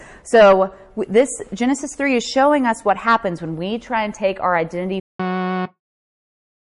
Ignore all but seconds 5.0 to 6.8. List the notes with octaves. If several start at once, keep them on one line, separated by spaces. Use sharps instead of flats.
F#3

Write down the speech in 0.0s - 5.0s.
So this Genesis 3 is showing us what happens when we try and take our identity